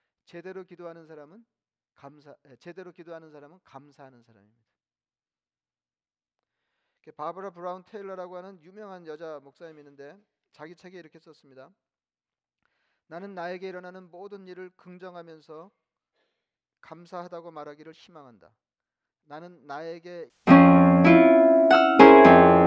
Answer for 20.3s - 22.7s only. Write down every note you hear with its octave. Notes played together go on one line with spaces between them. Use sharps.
F2 F3 C#4
E4 F4
F#5 E6 F6
C#4 E4 G#4 A#4 C5 G#5
F2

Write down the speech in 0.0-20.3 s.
제대로 기도하는 사람은 감사 제대로 기도하는 사람은 감사하는 사람입니다. 바브라 브라운 테일러라고 하는 유명한 여자 목사님이 있는데 자기 책에 이렇게 썼습니다. 나는 나에게 일어나는 모든 일을 긍정하면서 감사하다고 말하기를 희망한다. 나는 나에게